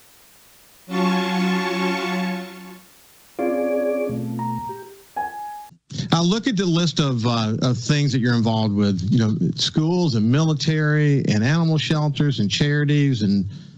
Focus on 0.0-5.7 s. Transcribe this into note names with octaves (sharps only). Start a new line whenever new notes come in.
F#3 C#4 F4 A5 C#6
C4 C#4 F4 G#4 D5
B2 A3
A#5
G4
G#5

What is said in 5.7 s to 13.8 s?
I look at the list of uh, of things that you're involved with. You know, schools and military and animal shelters and charities and